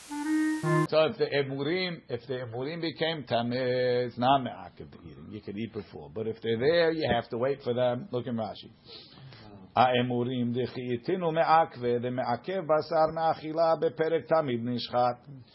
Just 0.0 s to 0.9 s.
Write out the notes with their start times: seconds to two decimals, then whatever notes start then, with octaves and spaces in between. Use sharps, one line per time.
0.10 D4
0.24 D#4
0.63 D#3 F4